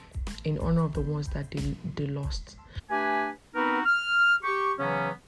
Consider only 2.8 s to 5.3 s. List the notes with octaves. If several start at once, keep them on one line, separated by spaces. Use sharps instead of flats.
A3 D4 G4 B4 G#5
B3 C4 D#4 F#4 A#4 B4
F6
G4 C#6
C#3 E3 F#3 B3 C#4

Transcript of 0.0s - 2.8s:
in honor of the ones that they, they lost.